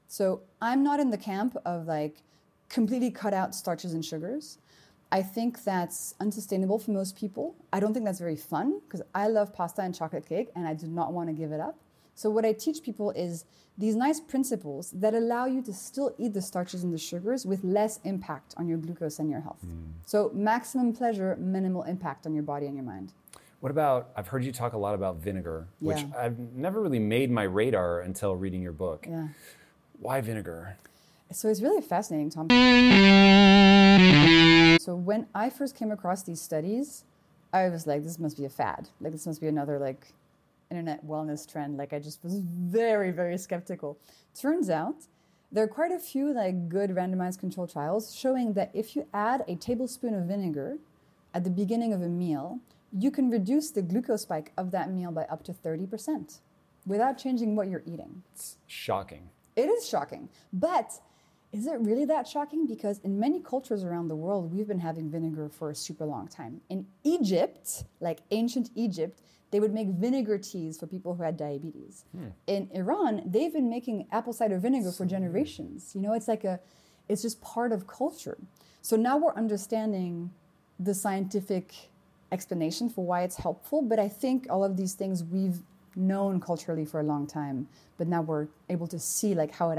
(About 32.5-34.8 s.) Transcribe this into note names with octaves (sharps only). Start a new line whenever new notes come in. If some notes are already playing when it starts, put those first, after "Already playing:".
Already playing: B3
G3
F#3
D3
E3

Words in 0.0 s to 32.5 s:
So I'm not in the camp of like completely cut out starches and sugars. I think that's unsustainable for most people. I don't think that's very fun because I love pasta and chocolate cake and I do not want to give it up. So, what I teach people is these nice principles that allow you to still eat the starches and the sugars with less impact on your glucose and your health. Hmm. So, maximum pleasure, minimal impact on your body and your mind. What about? I've heard you talk a lot about vinegar, which Yeah. I've never really made my radar until reading your book. Yeah. Why vinegar? So it's really fascinating, Tom.